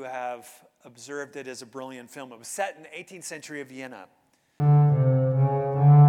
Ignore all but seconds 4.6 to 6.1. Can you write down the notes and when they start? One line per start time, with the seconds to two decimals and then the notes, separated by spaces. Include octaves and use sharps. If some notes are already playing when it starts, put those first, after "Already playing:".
Already playing: D3
4.93 C3
5.35 C#3
5.77 D3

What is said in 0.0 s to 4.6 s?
have observed it, is a brilliant film. It was set in the 18th century of Vienna.